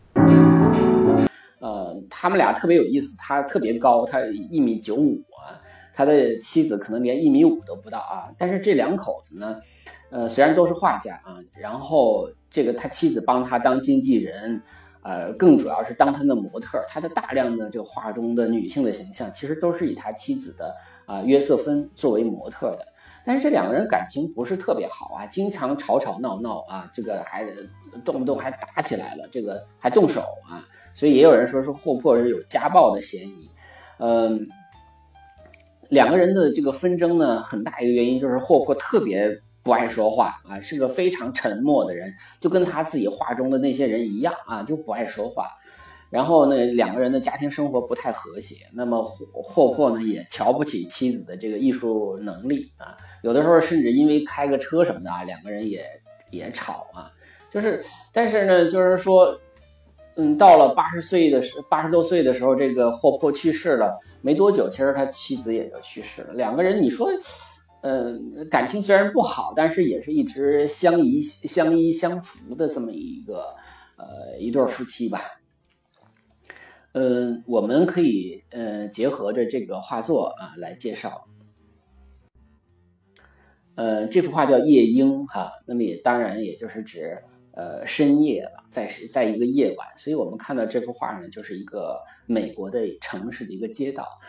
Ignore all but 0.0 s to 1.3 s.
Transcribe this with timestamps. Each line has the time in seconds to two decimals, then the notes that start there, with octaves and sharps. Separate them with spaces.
0.16 A1 G#2 G#3 C#4 F#4
0.61 B1 B2 F#3 A3
1.05 A2 F#3 C#4 F4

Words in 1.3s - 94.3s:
呃，他们俩特别有意思，他特别高，他一米九五啊，他的妻子可能连一米五都不到啊。但是这两口子呢，呃，虽然都是画家啊，然后这个他妻子帮他当经纪人，呃，更主要是当他的模特。他的大量的这个画中的女性的形象，其实都是以他妻子的啊约瑟芬作为模特的。但是这两个人感情不是特别好啊，经常吵吵闹闹啊，这个还动不动还打起来了，这个还动手啊，所以也有人说是霍珀是有家暴的嫌疑。嗯，两个人的这个纷争呢，很大一个原因就是霍珀特别不爱说话啊，是个非常沉默的人，就跟他自己画中的那些人一样啊，就不爱说话。然后呢，两个人的家庭生活不太和谐。那么霍霍珀呢，也瞧不起妻子的这个艺术能力啊。有的时候甚至因为开个车什么的啊，两个人也也吵啊。就是，但是呢，就是说，嗯，到了八十岁的时，八十多岁的时候，这个霍珀去世了没多久，其实他妻子也就去世了。两个人，你说，呃，感情虽然不好，但是也是一直相依相依相扶的这么一个呃一对夫妻吧。嗯，我们可以呃结合着这个画作啊来介绍。呃，这幅画叫《夜莺》哈，那么也当然也就是指。呃，深夜了，在是在一个夜晚，所以我们看到这幅画呢，就是一个美国的城市的一个街道。